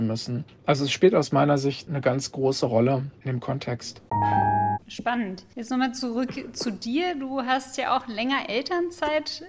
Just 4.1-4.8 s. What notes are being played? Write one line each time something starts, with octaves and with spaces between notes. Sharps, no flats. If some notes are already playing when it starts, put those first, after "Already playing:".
G#2 A#5
G#5
G3 G5
G#5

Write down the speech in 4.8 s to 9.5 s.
Spannend. Jetzt nochmal zurück zu dir. Du hast ja auch länger Elternzeit